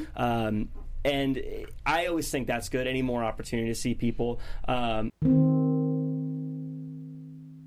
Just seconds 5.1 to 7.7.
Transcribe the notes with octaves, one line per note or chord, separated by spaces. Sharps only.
D#3 C4